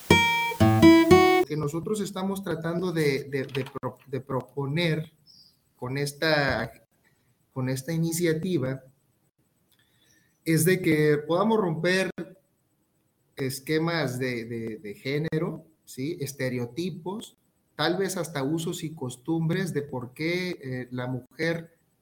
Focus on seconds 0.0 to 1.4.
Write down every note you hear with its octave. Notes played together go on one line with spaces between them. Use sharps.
A#4
A2
E4
F#4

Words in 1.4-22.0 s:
que nosotros estamos tratando de, proponer con esta, con esta iniciativa es de que podamos romper esquemas de, género, ¿sí? estereotipos, tal vez hasta usos y costumbres de por qué eh, la mujer